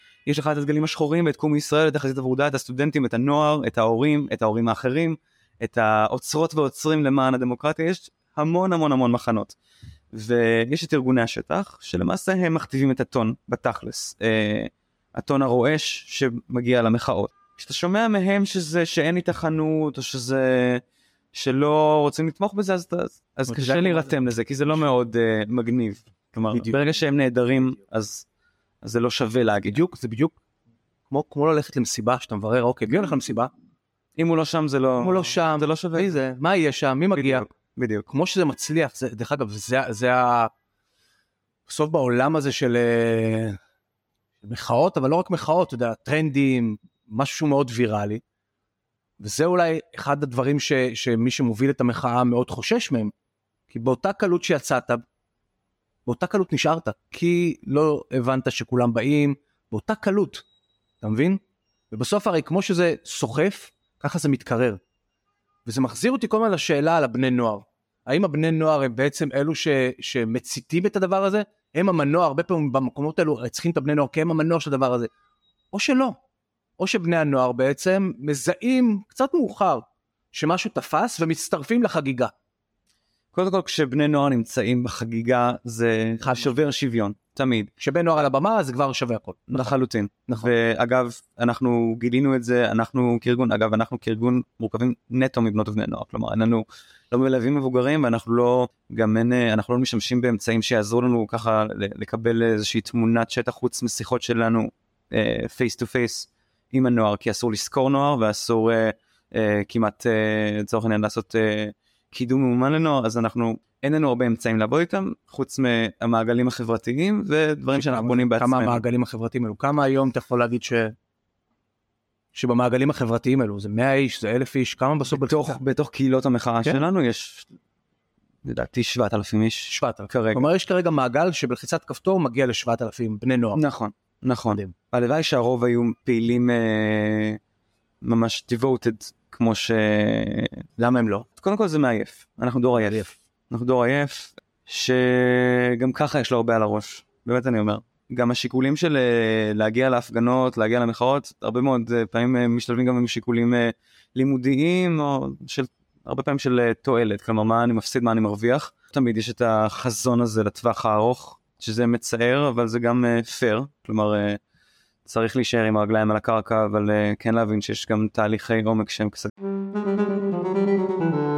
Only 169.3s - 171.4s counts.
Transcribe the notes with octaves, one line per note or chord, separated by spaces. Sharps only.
G3
G#3
G3
G#3
G3
G3
F3
F#3
G3
G3
F#3
F#3
E3
D3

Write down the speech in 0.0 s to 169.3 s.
יש לך את הדגלים השחורים את קום ישראל את החזית עבודה את הסטודנטים את הנוער את ההורים את ההורים האחרים את האוצרות ועוצרים למען הדמוקרטיה יש המון המון המון מחנות. ויש את ארגוני השטח שלמעשה הם מכתיבים את הטון בתכלס אה, הטון הרועש שמגיע למחאות. כשאתה שומע מהם שזה שאין התחנות או שזה שלא רוצים לתמוך בזה אז, אז, אז קשה להירתם לזה כי זה לא מאוד uh, מגניב. כלומר בדיוק. ברגע שהם נהדרים אז אז זה לא שווה להגיד. בדיוק זה בדיוק כמו כמו ללכת למסיבה שאתה מברר אוקיי מי הולך למסיבה. אם הוא לא שם זה לא אם הוא לא שם זה לא שווה מי זה מה יהיה שם מי מגיע בדיוק, בדיוק. כמו שזה מצליח זה דרך אגב זה זה ה... בסוף בעולם הזה של אה, מחאות אבל לא רק מחאות אתה יודע טרנדים משהו מאוד ויראלי. וזה אולי אחד הדברים ש, שמי שמוביל את המחאה מאוד חושש מהם. כי באותה קלות שיצאת באותה קלות נשארת כי לא הבנת שכולם באים באותה קלות אתה מבין? ובסוף הרי כמו שזה סוחף ככה זה מתקרר. וזה מחזיר אותי כל הזמן לשאלה על הבני נוער. האם הבני נוער הם בעצם אלו ש, שמציתים את הדבר הזה? הם המנוע הרבה פעמים במקומות האלו צריכים את הבני נוער כי הם המנוע של הדבר הזה. או שלא. או שבני הנוער בעצם מזהים קצת מאוחר שמשהו תפס ומצטרפים לחגיגה. קודם כל כשבני נוער נמצאים בחגיגה זה שובר שוויון תמיד. כשבן נוער על הבמה זה כבר שווה הכל. לחלוטין. נכון. ואגב אנחנו גילינו את זה אנחנו כארגון אגב אנחנו כארגון מורכבים נטו מבנות ובני נוער כלומר אין לנו לא מלווים מבוגרים ואנחנו לא גם אין אנחנו לא משתמשים באמצעים שיעזרו לנו ככה לקבל איזושהי תמונת שטח חוץ משיחות שלנו face to face עם הנוער כי אסור לזכור נוער ואסור אה, אה, כמעט לצורך העניין לעשות. קידום ממומן לנוער אז אנחנו אין לנו הרבה אמצעים לעבוד איתם חוץ מהמעגלים החברתיים ודברים שאנחנו בונים בעצמנו. כמה המעגלים החברתיים האלו כמה היום אתה יכול להגיד ש... שבמעגלים החברתיים האלו זה 100 איש זה 1,000 איש כמה בסוף בתוך בתוך קהילות המחאה כן? שלנו יש לדעתי 7,000 איש 7,000 כרגע. כלומר יש כרגע מעגל שבלחיצת כפתור מגיע ל-7,000 בני נוער. נכון נכון. הלוואי שהרוב היו פעילים אה, ממש devoted כמו ש... למה הם לא? קודם כל זה מעייף אנחנו דור עייף. אנחנו דור עייף שגם ככה יש לו הרבה על הראש באמת אני אומר. גם השיקולים של אה, להגיע להפגנות להגיע למחאות הרבה מאוד אה, פעמים אה, משתלבים גם עם שיקולים לימודיים או של הרבה פעמים של תועלת כלומר מה אני מפסיד מה אני מרוויח תמיד יש את החזון הזה לטווח הארוך שזה מצער אבל זה גם פייר כלומר צריך להישאר עם הרגליים על הקרקע אבל כן להבין שיש גם תהליכי עומק שהם קצת